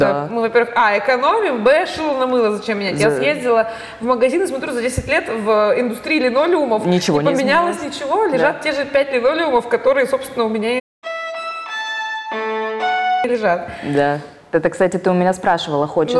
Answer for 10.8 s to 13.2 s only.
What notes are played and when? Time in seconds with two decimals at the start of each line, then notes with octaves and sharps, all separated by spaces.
11.04 E5
11.36 E6
11.68 A5
12.31 A3
12.80 F#5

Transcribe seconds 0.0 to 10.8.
да. мы, во-первых, а, экономим, б, шило на мыло, зачем менять? Я съездила в магазин и смотрю, за 10 лет в индустрии линолеумов Ничего не поменялось изменилось. ничего, лежат те же 5 линолеумов, которые, собственно, у меня